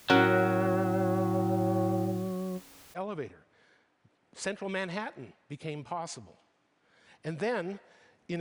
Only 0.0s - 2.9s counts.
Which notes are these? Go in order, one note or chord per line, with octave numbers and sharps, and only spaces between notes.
A2 F#3 C#4 F#4 A#4